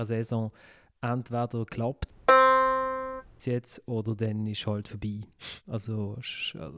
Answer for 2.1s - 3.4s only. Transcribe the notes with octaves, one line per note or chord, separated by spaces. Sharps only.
C4